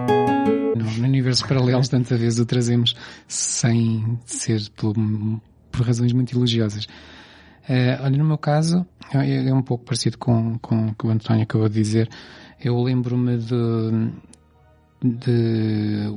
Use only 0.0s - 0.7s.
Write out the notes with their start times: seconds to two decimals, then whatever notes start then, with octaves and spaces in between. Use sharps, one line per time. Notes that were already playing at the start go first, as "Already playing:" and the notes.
Already playing: B2
0.08 G#4
0.27 C#4
0.46 A3